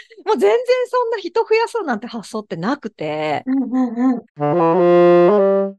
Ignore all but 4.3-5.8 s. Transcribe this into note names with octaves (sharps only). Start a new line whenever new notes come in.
D3
F3
E3
F#3
F3
G#3
G3